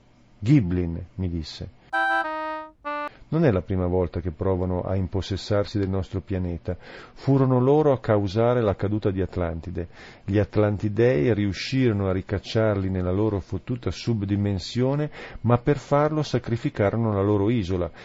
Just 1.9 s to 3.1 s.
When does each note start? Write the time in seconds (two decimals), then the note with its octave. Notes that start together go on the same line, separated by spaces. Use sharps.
1.93 E4 G5
2.09 E4
2.24 D#4
2.86 D4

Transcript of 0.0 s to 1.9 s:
Giblin, mi disse,